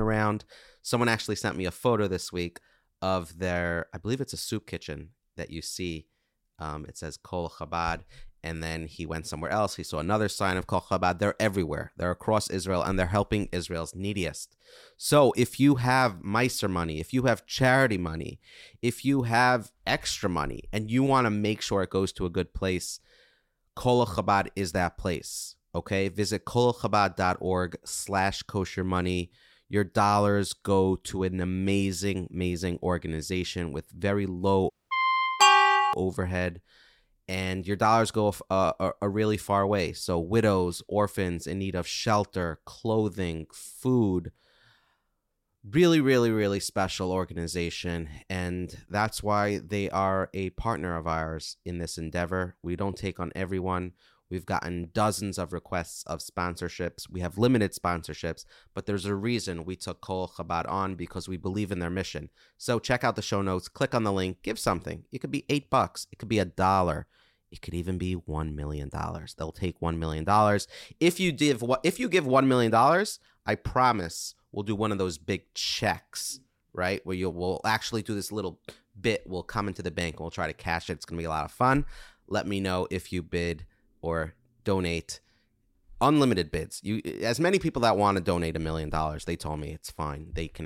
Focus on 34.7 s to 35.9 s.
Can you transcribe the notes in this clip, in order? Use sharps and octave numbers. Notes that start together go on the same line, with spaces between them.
C6
G4 G#5 C#6 F7